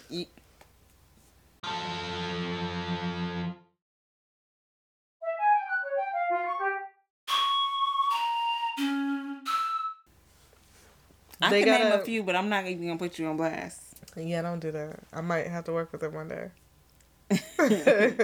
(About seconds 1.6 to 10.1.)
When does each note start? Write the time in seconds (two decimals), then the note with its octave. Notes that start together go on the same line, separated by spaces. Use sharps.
1.64 F3 A4
5.22 E5
5.38 G#5
5.54 G5
5.68 F#6
5.83 C#5
5.96 G5
6.13 F5
6.30 F4
6.46 C#6
6.58 G4
7.28 C#6
8.10 A#5
8.77 C#4
9.47 E6